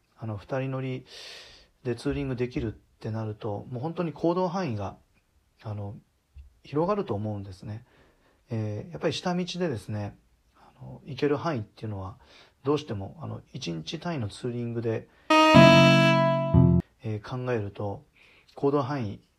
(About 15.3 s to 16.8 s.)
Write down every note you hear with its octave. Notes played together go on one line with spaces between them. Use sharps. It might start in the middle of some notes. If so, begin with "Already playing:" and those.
Already playing: D#4
C#3 F#3 A#3 C#4 E4
F2 C3 F3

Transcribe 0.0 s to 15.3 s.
あの、二人乗りでツーリングできるってなると、もう本当に行動範囲が、あの、広がると思うんですね。えー、やっぱり下道でですね、あの行ける範囲っていうのは、どうしても、あの、1日単位のツーリングで、